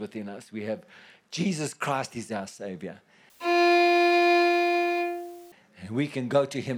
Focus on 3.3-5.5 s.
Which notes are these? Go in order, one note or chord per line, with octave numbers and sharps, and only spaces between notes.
F4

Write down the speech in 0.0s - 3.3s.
within us. We have Jesus Christ is our Savior.